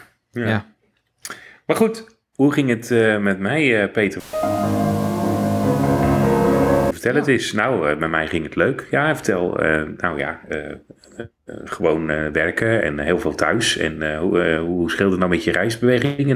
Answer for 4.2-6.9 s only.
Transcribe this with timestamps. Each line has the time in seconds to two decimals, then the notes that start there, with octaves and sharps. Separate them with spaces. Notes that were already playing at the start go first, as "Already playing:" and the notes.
4.33 D#5
4.43 G#2 F5
4.63 G#1
4.83 G#1
5.03 F3
5.23 G#2
5.43 G#1
5.63 C#3 B4
5.83 C#2
6.03 C#2
6.22 F3 A#4
6.37 B4
6.43 C#3
6.52 C#5
6.62 C#2
6.68 C#5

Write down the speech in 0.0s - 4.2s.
Ja. ja. Maar goed, hoe ging het eh, met mij, eh, Peter?